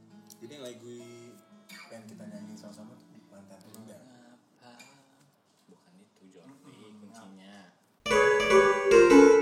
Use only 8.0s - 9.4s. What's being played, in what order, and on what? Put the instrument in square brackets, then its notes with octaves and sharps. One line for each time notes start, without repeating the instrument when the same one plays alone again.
[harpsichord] D5
[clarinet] G#4 [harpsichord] B4 C#5
[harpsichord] D5
[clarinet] G4 [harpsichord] B4 C#5
[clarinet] F4 [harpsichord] A#4 C5
[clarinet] C#4 [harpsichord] A4 B4